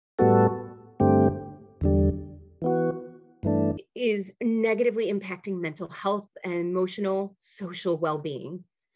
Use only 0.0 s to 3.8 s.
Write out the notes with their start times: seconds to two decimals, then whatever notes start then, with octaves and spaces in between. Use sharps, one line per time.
0.19 A2 G3 B3 F#4 A4
1.00 G2 D3 A3 C4 G4
1.81 E2 D3 G3
2.62 E3 B3 F#4
3.43 G2 E3 A3 D4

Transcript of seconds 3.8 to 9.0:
is negatively impacting mental health and emotional social well-being.